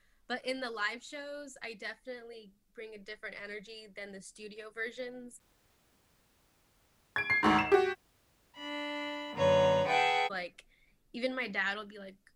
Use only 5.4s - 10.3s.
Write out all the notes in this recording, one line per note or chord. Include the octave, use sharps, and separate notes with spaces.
G#6 D7
C7
G#1 D2 G#2
E7
F#4 G4
D4 B5
F#2 D3 A#3 B4 C#5 A#5
G#4 B4 E5 F#5 G5 A5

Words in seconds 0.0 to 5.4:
But in the live shows, I definitely bring a different energy than the studio versions.